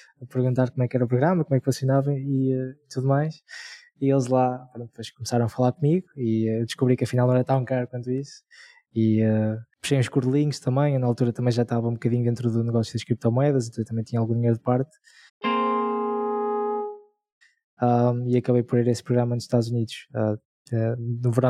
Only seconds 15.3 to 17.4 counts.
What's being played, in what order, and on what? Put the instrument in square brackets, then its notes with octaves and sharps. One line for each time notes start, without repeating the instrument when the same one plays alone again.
[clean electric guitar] A#3 C4 C5 [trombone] G#4